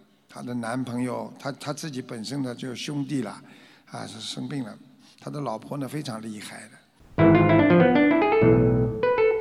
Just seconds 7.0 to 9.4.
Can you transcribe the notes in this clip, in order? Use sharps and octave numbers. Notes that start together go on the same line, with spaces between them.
G#1 G#2 E3 E4
F4
E4
D4
F3
B3
D4
E4
G#4
A4
B1 A2 E3
B4
A4